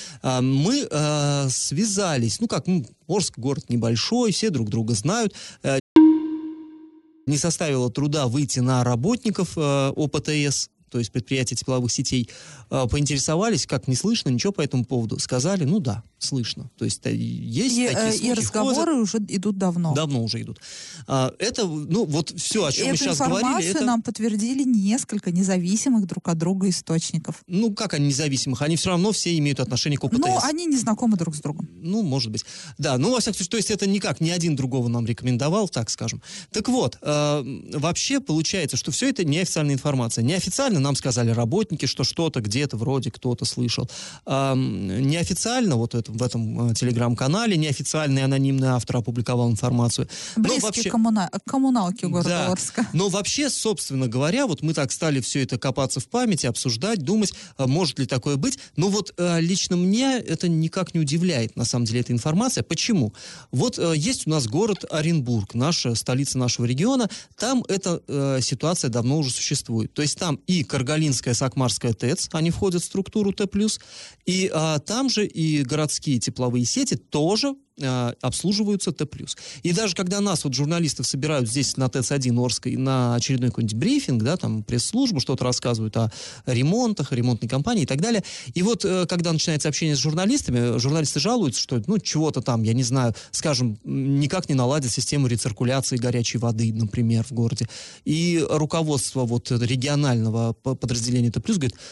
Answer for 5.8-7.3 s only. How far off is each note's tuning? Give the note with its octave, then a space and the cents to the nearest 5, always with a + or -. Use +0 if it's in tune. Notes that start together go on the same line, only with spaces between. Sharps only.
D#4 +15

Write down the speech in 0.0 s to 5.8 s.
А, мы э, связались, ну как, ну, Орск город небольшой, все друг друга знают, э,